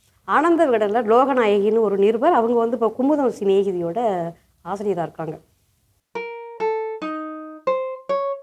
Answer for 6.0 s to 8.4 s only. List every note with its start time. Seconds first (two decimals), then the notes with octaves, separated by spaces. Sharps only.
6.15 A#4
6.60 A4
7.02 D#4
7.67 C5
8.09 C#5